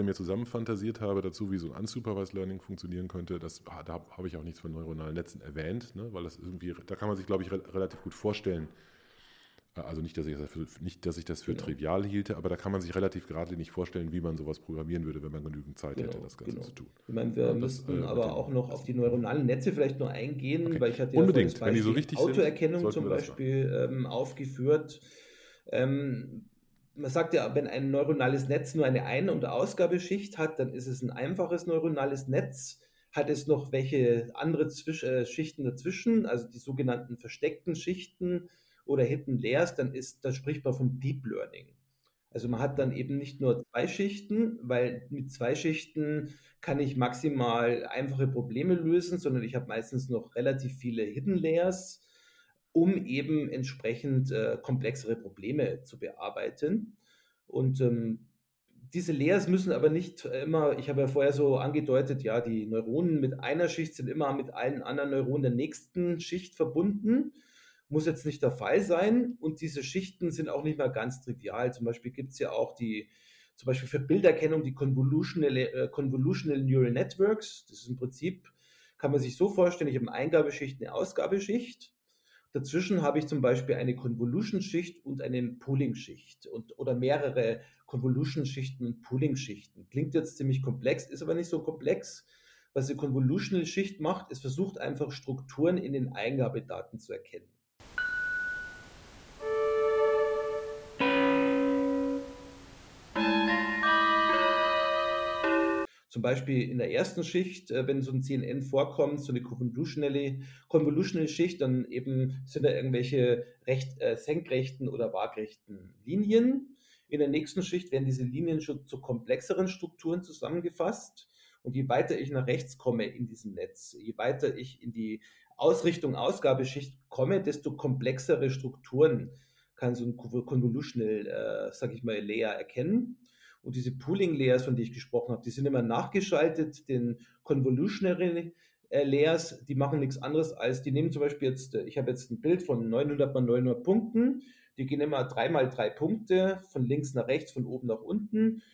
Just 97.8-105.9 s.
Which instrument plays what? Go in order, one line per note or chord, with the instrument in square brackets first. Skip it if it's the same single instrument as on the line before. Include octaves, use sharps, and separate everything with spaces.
[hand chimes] F#6
[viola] A4 D5
[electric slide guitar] C#4 B4
[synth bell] G#3 A3 E4 [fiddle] G#5 A5
[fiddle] F4 [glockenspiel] A6 A#6
[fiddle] D#5 B5 [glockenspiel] D6 G6
[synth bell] F4 C#5
E4 G4 C#5